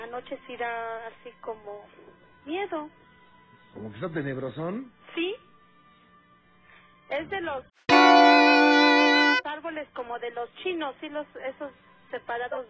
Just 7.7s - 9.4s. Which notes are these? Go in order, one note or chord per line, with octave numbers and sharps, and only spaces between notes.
D4 F4 F#4 B4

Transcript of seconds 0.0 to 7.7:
la noche sí da así como miedo. Como que está tenebrosón. ¿Sí? Es de los